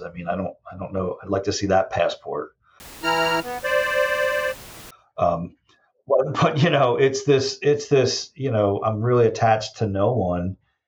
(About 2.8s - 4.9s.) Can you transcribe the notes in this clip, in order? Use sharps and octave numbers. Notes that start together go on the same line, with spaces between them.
E3 E4 A#5 F6
B3
C5 D5